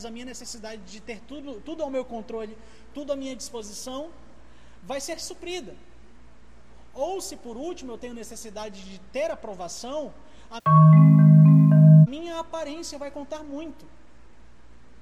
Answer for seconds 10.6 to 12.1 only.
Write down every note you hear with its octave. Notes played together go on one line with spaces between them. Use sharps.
D#3 C#6
G#3 C4
D#3
G#3 C4
D#3